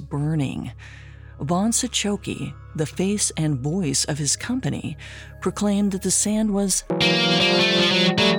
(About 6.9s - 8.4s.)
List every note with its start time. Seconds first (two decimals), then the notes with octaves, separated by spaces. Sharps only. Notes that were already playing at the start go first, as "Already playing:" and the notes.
Already playing: E3 F#3
7.02 A#3
7.40 F3 G3 A#3
7.60 A3
7.79 F3
7.92 F#3
8.18 F#3 G3 A3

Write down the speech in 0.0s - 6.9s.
burning. Von Sochocky, the face and voice of his company, proclaimed that the sand was